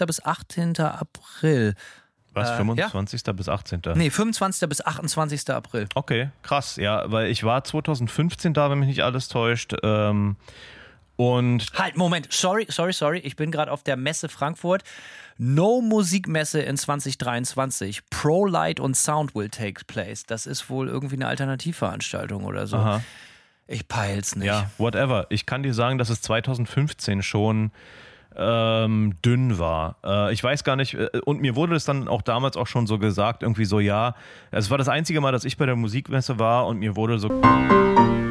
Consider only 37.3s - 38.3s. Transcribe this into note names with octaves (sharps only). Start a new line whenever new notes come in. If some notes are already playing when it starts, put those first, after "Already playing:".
Already playing: C4
C2 C6
G3 C6
A#2 A#5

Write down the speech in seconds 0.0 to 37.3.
bis 18. April. Was? äh, 25. bis 18. Nee, 25. bis 28. April. Okay, krass. Ja, weil ich war 2015 da, wenn mich nicht alles täuscht. Ähm, und Halt, Moment, sorry, sorry, sorry. Ich bin gerade auf der Messe Frankfurt. No Musikmesse in 2023. Pro Light und Sound will take place. Das ist wohl irgendwie eine Alternativveranstaltung oder so. Aha. Ich peil's nicht. ja, whatever. Ich kann dir sagen, dass es 2015 schon ähm, dünn war. Äh, ich weiß gar nicht, äh, und mir wurde es dann auch damals auch schon so gesagt, irgendwie so, ja, es war das einzige Mal, dass ich bei der Musikmesse war und mir wurde so